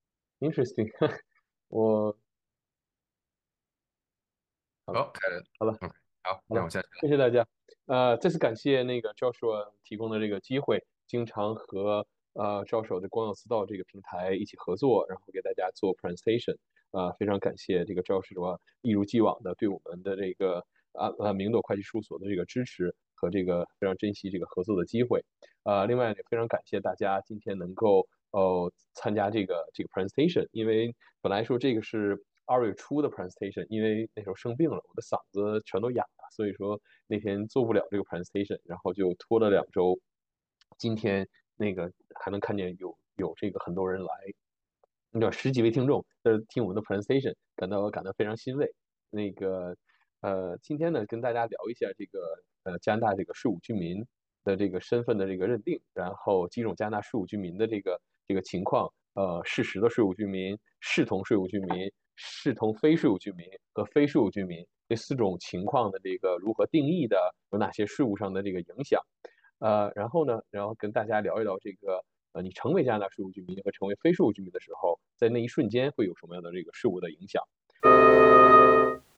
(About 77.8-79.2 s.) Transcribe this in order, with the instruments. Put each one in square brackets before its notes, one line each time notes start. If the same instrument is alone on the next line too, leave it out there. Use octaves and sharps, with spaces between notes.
[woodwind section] D2 C3 A4 D#5 D#6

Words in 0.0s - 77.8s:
，interesting，我好，开了，好了，好，那我下去了谢谢大家，呃，再次感谢那个 Joshua 提供的这个机会，经常和。呃，招手的光耀思道这个平台一起合作，然后给大家做 presentation，呃，非常感谢这个赵师傅一如既往的对我们的这个啊啊明朵会计事务所的这个支持和这个非常珍惜这个合作的机会，呃，另外也非常感谢大家今天能够哦参加这个这个 presentation，因为本来说这个是二月初的 presentation，因为那时候生病了，我的嗓子全都哑了，所以说那天做不了这个 presentation，然后就拖了两周，今天。那个还能看见有有这个很多人来，那十几位听众在听我们的 presentation，感到感到非常欣慰。那个呃，今天呢跟大家聊一下这个呃加拿大这个税务居民的这个身份的这个认定，然后几种加拿大税务居民的这个这个情况，呃，事实的税务居民、视同税务居民、视同非税务居民和非税务居民这四种情况的这个如何定义的，有哪些税务上的这个影响。呃，然后呢，然后跟大家聊一聊这个，呃，你成为加拿大税务居民和成为非税务居民的时候，在那一瞬间会有什么样的这个税务的影响？